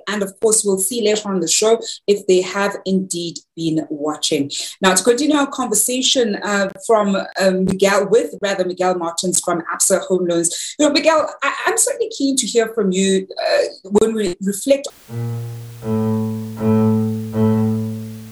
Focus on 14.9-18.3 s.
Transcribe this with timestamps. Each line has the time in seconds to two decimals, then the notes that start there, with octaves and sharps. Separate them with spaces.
15.08 A#2
15.82 A2
16.57 A2
17.33 A2